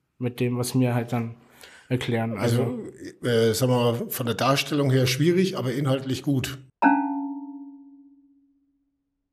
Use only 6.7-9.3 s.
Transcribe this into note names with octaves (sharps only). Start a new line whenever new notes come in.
C#4 D4 F5 A5 A#5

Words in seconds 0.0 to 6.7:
mit dem, was mir halt dann erklären. Also, Äh, sagen wir mal, von der Darstellung her schwierig, aber inhaltlich gut.